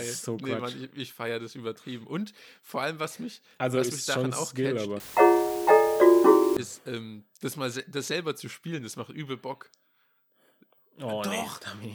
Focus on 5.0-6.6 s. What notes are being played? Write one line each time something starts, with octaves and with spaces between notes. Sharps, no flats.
F4 G#4 C#5 D#5 F#5 A#5
A4 D5 D#5 G5 G#5 A#5
F4 F#4 D5
C#4 E4 F#4 G#4